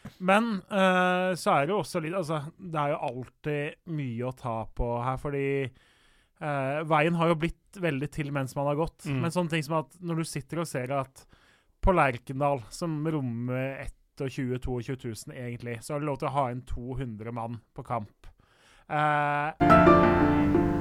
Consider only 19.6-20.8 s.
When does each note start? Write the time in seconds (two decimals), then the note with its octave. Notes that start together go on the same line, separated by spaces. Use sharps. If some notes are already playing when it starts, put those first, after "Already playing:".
Already playing: D2 D3 F3 F5 F6
19.70 F2 E5 E6
19.86 F3 D5 D6
20.03 F2
20.20 D3
20.38 G2
20.55 F3